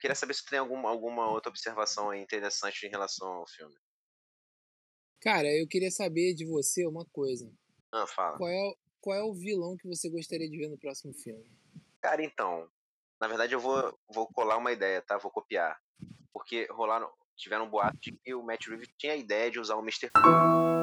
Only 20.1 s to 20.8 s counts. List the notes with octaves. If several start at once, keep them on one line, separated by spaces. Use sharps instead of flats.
E6
E3 B3 E4 C#6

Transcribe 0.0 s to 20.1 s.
Queria saber se tem alguma, alguma outra observação aí interessante em relação ao filme. Cara, eu queria saber de você uma coisa. Ah, fala. Qual é, qual é o vilão que você gostaria de ver no próximo filme? Cara, então. Na verdade, eu vou, vou colar uma ideia, tá? Vou copiar. Porque rolaram. Tiveram um boato de que o Matt Reeves tinha a ideia de usar o Mr.